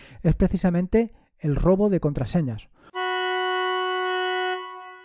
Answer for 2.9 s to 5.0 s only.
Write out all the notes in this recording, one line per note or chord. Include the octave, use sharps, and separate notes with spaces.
F#4 B5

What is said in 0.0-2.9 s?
es precisamente el robo de contraseñas